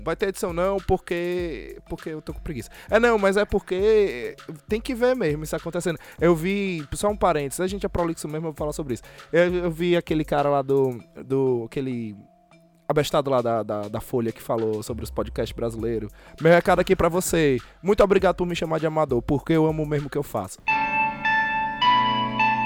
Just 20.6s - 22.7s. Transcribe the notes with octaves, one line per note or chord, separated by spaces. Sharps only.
D2 C#3 G3 A5
A5
B2 A3 C#4 E4 B5
A5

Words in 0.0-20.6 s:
Vai ter edição não, porque. Porque eu tô com preguiça. É não, mas é porque tem que ver mesmo isso acontecendo. Eu vi. Só um parênteses, a gente é prolixo mesmo, eu vou falar sobre isso. Eu, eu vi aquele cara lá do. do aquele. Abestado lá da, da, da Folha que falou sobre os podcasts brasileiros. Meu recado aqui pra você. Muito obrigado por me chamar de amador, porque eu amo mesmo o que eu faço.